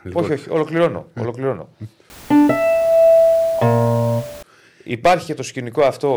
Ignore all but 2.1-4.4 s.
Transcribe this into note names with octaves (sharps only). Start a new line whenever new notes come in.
D4
E5
A#2